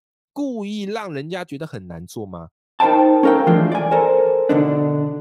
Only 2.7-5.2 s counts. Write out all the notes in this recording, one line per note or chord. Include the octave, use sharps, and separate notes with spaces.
D#4 A#4 C5 G5 A5
C#4 A4 A#4 F5 G5
E3 F3 G#3 A3 D4 F4
D5 G#5
A4 A#4 C5
B2 D3 D4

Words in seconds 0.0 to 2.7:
故意让人家觉得很难做吗？